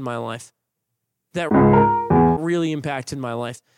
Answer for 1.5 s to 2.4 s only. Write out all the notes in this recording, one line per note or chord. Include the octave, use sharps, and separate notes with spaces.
C#2 G#2
A#4
E2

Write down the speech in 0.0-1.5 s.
my life. That